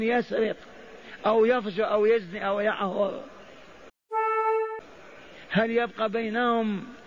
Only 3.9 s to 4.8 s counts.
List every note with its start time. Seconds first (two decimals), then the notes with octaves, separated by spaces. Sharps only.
4.10 A4